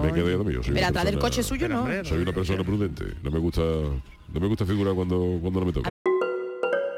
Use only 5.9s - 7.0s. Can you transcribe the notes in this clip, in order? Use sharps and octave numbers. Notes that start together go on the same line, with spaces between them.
F#4
B4
B4
C#5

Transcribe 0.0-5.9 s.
Me quedé soy Pero atrás del coche suyo no. hombre, Soy una persona prudente. No me gusta no me gusta figurar cuando, cuando no me toca.